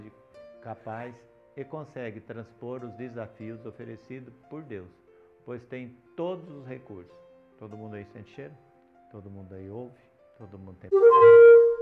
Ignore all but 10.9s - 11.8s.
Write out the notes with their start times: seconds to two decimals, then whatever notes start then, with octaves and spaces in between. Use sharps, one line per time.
10.92 G4
11.01 A#4
11.10 C6
11.19 A#4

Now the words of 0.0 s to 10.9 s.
de, capaz e consegue transpor os desafios oferecidos por Deus, pois tem todos os recursos. Todo mundo aí sente cheiro? Todo mundo aí ouve? Todo mundo tem